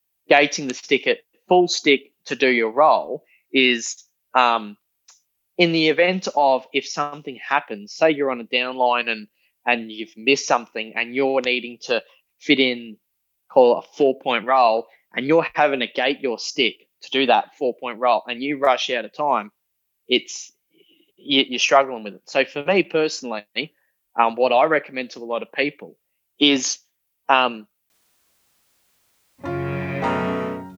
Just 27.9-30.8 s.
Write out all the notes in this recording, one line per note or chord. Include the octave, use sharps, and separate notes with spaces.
F#2 C#3 C#4 F4
B2 A3 G5 A#5 F6